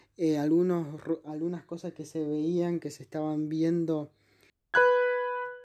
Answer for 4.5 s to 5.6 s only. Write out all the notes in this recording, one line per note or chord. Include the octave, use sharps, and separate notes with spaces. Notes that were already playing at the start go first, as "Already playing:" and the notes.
B4 B5 F#6 G#6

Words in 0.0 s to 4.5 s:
eh, algunos, algunas cosas que se veían, que se estaban viendo